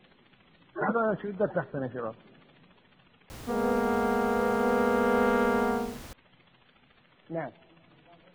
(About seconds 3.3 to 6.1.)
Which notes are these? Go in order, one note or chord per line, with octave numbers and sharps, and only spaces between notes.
G#3 A#3 B3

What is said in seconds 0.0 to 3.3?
هذا شو الدرس أحسن يا شباب؟